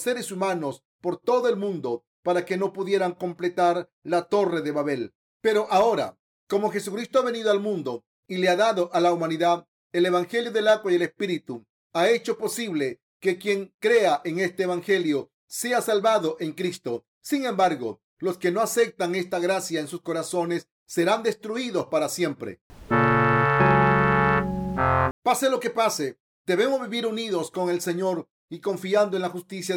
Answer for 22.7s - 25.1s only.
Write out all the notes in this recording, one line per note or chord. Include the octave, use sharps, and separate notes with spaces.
A#2 C#3 A4
C#2 F#3 G#5
F2 C3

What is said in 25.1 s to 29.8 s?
Pase lo que pase, debemos vivir unidos con el Señor y confiando en la justicia